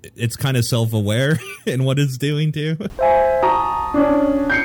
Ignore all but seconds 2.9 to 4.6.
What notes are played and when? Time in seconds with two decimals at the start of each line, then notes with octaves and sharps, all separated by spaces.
2.99 C5 E5 G#5
3.43 F#4 A5 A#5 D#6
3.94 C#4 D4
4.50 G6 C7 C#7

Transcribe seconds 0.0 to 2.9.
it's kind of self-aware in what it's doing too.